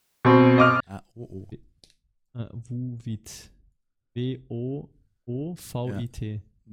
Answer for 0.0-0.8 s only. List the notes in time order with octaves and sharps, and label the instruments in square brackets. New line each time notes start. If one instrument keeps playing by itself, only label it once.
[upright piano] B2 C4
D#5 D6 F6